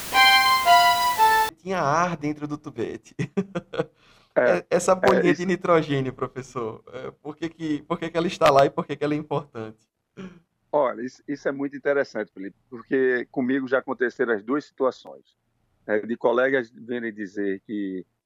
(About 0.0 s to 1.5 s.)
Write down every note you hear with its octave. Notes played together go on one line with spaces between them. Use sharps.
G5 C6
F5 B5
A4 A5